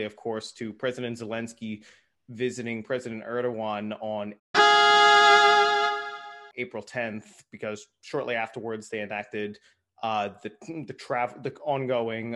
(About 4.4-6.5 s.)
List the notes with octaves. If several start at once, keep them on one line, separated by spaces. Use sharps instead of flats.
G#4 F5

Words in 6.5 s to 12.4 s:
April 10th, because shortly afterwards they enacted uh, the the travel the ongoing